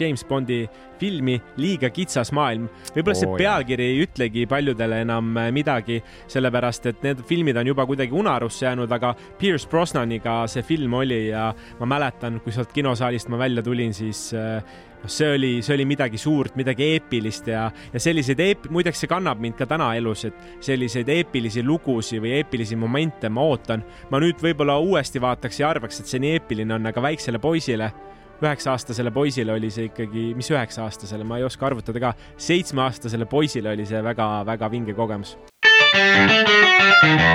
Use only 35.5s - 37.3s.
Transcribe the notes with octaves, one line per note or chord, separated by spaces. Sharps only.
A4
D5
G3
G2
A3
G#3
F#4
G3
F5
D#3
E2